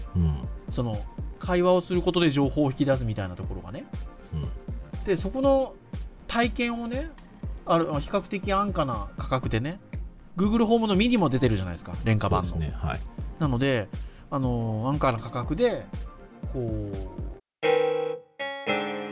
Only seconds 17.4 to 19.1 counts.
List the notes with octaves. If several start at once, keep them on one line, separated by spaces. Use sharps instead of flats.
D#3 C4 C#4 B4
C#4
G#2 D3 C4 D4